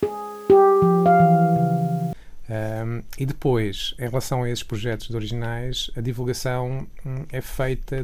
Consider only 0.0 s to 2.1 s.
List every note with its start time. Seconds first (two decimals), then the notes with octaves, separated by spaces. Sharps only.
0.03 G#4
0.50 G4
0.82 F3
1.06 F5
1.20 E3
1.56 C#3